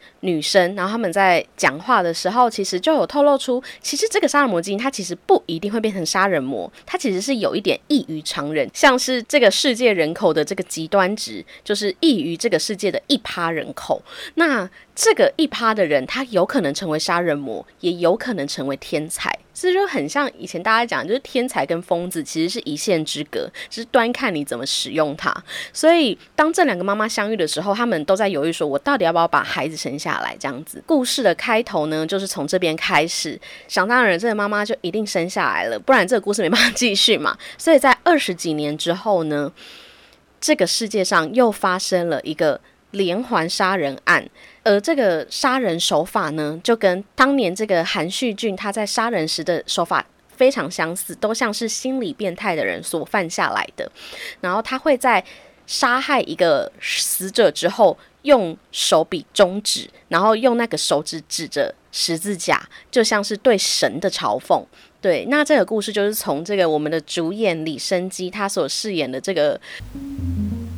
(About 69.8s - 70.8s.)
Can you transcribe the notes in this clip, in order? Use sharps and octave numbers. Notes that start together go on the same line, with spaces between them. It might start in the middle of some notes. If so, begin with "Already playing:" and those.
Already playing: G1
C#4
F2 C4
G#3
A#3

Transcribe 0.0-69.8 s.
女生，然后他们在讲话的时候，其实就有透露出，其实这个杀人魔基因它其实不一定会变成杀人魔，它其实是有一点异于常人，像是这个世界人口的这个极端值，就是异于这个世界的一趴人口。那这个一趴的人，他有可能成为杀人魔，也有可能成为天才。这就很像以前大家讲，就是天才跟疯子其实是一线之隔，只是端看你怎么使用它。所以当这两个妈妈相遇的时候，他们都在犹豫，说我到底要不要把孩子生下来？这样子，故事的开头呢，就是从这边开始。想当然，这个妈妈就一定生下来了，不然这个故事没办法继续嘛。所以在二十几年之后呢，这个世界上又发生了一个连环杀人案。而这个杀人手法呢，就跟当年这个韩旭俊他在杀人时的手法非常相似，都像是心理变态的人所犯下来的。然后他会在杀害一个死者之后，用手比中指，然后用那个手指指着十字架，就像是对神的嘲讽。对，那这个故事就是从这个我们的主演李生基他所饰演的这个